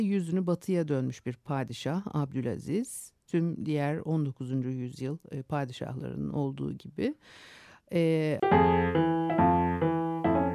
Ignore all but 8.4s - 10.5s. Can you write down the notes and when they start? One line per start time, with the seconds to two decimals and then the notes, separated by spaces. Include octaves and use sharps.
8.42 G4
8.51 F2 G#4
8.95 E3
9.30 E4
9.38 F2 F4
9.81 E3
10.24 F2 E4
10.35 C#4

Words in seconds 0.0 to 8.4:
yüzünü batıya dönmüş bir padişah Abdülaziz. Tüm diğer 19. yüzyıl e, padişahlarının olduğu gibi. E,